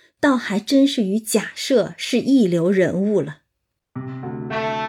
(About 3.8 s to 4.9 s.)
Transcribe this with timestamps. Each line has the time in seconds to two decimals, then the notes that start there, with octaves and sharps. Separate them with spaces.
3.95 C3
4.23 D2
4.50 D2 A3